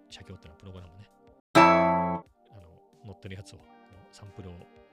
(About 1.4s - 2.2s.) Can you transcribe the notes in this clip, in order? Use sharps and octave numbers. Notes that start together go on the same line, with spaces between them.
F2 E4 C#5 A5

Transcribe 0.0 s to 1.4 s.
写経っていうのはプログラムね。